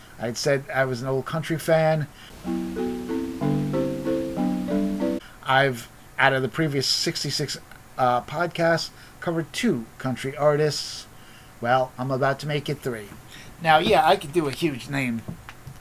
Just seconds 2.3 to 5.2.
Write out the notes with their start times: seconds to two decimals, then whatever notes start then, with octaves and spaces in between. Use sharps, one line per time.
2.44 F#3 B3 E4
2.76 B3 F#4 A4
3.09 C4 E4 A4
3.41 D3 G3 B3 D4 A4
3.73 C4 E4 G4 C5
4.05 C4 E4 A4 C5
4.37 F#3 B3 D4
4.68 G3 D4 A4 D5
5.00 C4 E4 B4 D5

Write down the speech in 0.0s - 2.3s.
I'd said I was an old country fan.